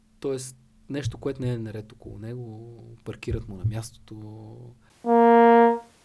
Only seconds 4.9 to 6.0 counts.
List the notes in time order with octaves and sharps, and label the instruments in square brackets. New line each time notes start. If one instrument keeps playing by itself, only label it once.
[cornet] A#3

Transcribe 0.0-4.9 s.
тоест, нещо, което не е наред около него, паркират му на мястото,